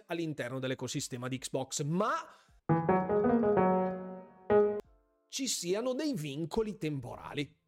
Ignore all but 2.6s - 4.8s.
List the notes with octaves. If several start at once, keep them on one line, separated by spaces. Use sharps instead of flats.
E3
F#3
G#3
B3
A#3
G#3
F#3
G#3